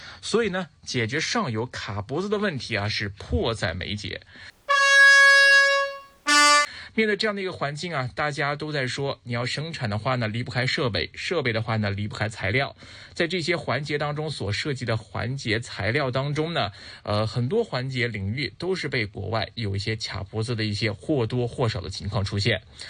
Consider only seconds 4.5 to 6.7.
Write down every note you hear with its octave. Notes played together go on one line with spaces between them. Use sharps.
C#5
D4